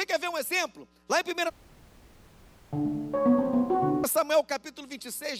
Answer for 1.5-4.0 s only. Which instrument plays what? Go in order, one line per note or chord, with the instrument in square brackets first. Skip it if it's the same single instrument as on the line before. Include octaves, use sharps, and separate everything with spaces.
[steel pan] D3
A3
C#5
B3
C4
B3
F#4
D3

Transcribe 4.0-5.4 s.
1 Samuel capítulo 26,